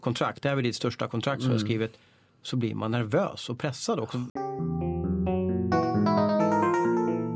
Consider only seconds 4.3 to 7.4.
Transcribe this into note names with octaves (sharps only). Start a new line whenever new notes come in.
C#3 G4
E2
F3
F#2
F#3
A#2
E3 F#4
F#4
G#2
E4
G#2 D#4
D#4
E3 A4
A#4
F3 C5
A#4
A#2 A#4
A4
E3